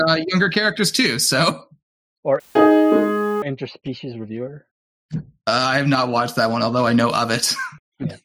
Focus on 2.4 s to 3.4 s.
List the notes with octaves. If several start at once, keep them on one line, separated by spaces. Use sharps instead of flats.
D#4 G#4
G#3